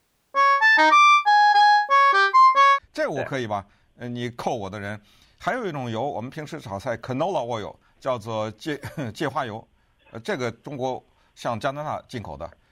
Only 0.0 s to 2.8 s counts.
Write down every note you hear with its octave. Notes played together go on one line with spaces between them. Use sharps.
C#5
A5
D#4
D6
G#5
G#5
C#5
G4
C6
C#5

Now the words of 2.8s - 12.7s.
这我可以吧？呃，你扣我的人。还有一种油，我们平时炒菜 canola oil 叫做芥 芥花油，呃，这个中国向加拿大进口的。